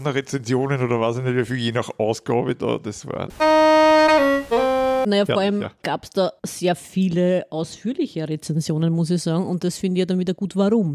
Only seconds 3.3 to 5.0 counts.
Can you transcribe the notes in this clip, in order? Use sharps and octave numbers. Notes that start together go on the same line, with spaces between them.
D#4
D#4
C#4
A#3
C4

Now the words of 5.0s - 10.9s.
Naja, vor allem gab es da sehr viele ausführliche Rezensionen, muss ich sagen. Und das finde ich ja dann wieder gut, warum.